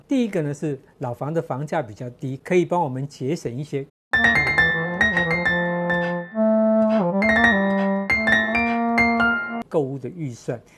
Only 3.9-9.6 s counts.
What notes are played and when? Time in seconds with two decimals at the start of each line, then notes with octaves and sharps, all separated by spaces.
4.13 A#3 A6
4.24 A#6
4.35 D3 C7
4.44 C3
4.47 C7
4.50 D3
4.58 E3 A6
4.72 E3
4.87 F3
5.01 A3 A#6
5.12 F3 A#6
5.24 E3
5.31 F3 C7
5.45 F3 A6
5.90 A6
6.34 A3
7.02 F3
7.12 G3
7.22 A3 C7
7.29 A#6
7.36 A#3 A6
7.44 A#6
7.52 G3
8.10 A3 C7
8.27 A6
8.32 A#6
8.47 A3
8.54 A#3 D7
8.98 C7
9.20 F6
9.43 A#3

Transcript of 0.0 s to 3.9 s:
第一个呢是老房的房价比较低，可以帮我们节省一些些。